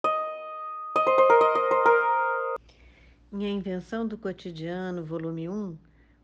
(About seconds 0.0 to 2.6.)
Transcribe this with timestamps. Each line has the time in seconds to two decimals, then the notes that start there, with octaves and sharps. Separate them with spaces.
0.04 D#5
0.96 D#5
1.07 C5
1.18 C5
1.30 A#4
1.41 D#5
1.55 D#5
1.71 C5
1.86 A#4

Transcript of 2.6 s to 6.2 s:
Em A Invenção do Cotidiano, volume 1,